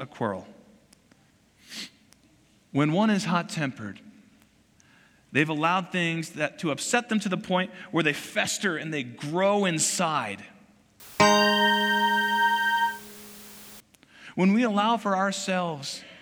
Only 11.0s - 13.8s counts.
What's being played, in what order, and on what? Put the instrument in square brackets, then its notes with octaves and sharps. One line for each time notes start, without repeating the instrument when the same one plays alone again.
[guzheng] G#3 [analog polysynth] A#5 G6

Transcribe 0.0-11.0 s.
quarrel. When one is hot tempered, they've allowed things that to upset them to the point where they fester and they grow inside.